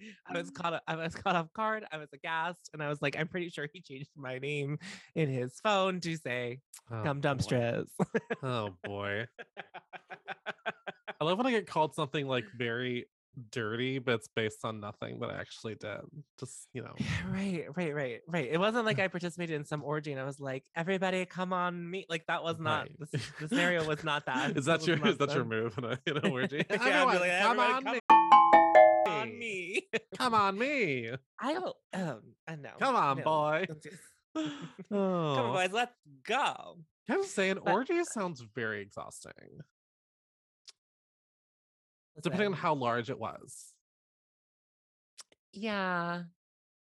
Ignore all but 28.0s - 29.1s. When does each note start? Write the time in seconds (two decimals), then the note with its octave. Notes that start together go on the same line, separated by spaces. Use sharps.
28.10 E4 A5 C#6
28.32 G#5 C6
28.53 E4 E5 G#5
28.75 D#5 F#5